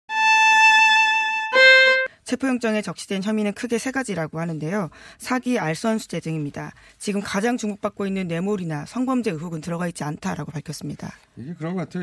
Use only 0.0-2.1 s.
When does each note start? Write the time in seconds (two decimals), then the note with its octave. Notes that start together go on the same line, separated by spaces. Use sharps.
0.13 A5
1.54 C5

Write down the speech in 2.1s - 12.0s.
체포영장에 적시된 혐의는 크게 세 가지라고 하는데요. 사기, 알선수재 등입니다. 지금 가장 주목받고 있는 뇌물이나 성범죄 의혹은 들어가 있지 않다라고 밝혔습니다. 이게 그런 것 같아요.